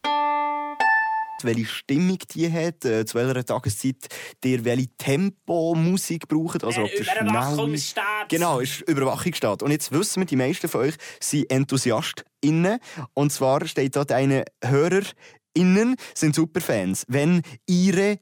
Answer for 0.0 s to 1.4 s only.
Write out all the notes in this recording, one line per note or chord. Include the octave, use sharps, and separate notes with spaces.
D4
A5